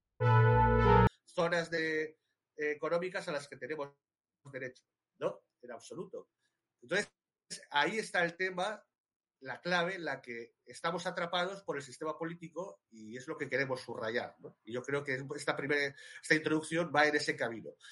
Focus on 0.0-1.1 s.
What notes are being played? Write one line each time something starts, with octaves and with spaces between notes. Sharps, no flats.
A#2 A4 B4
A#1
A4
F#3 G#4 A#4